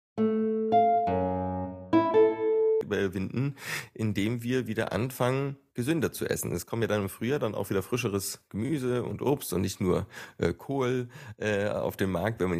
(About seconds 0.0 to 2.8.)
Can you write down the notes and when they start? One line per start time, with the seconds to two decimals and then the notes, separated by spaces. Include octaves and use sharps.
0.18 A3
0.72 F5
1.07 F#2
1.93 E4
2.14 A4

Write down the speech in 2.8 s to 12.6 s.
überwinden, indem wir wieder anfangen, gesünder zu essen. Es kommt ja dann im Frühjahr dann auch wieder frischeres Gemüse und Obst und nicht nur äh, Kohl äh, auf dem Markt, wenn man